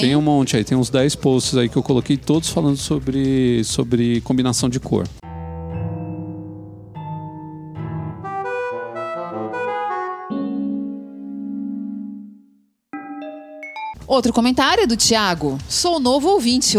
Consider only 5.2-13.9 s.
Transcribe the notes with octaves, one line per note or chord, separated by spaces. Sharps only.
E2 G5
F#1 G#2 F3 E7
D#3 A5
F#2 A2 D#3 A3 E4
G4
B4
A#2
E5
F3
A2
B4
G#4
F#4
G#3 A#3 C#4
D4
D#5
C#7
A5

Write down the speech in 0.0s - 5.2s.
Tem um monte aí, tem uns 10 posts aí que eu coloquei todos falando sobre, sobre combinação de cor.